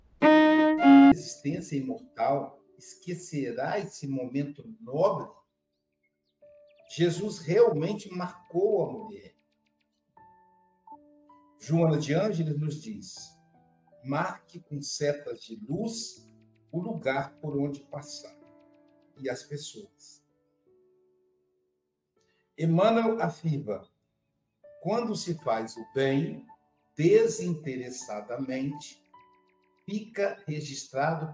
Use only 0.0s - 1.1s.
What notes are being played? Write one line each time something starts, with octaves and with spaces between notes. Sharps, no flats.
D#4
C#4 F5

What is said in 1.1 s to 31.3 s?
existência imortal, esquecerá esse momento nobre? Jesus realmente marcou a mulher. Joana de Ângeles nos diz: marque com setas de luz o lugar por onde passar e as pessoas. Emmanuel afirma: quando se faz o bem desinteressadamente, fica registrado